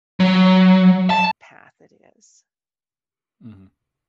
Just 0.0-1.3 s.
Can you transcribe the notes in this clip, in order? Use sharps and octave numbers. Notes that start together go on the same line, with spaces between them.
F#3
A5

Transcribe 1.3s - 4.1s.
path it is. Mm-hmm.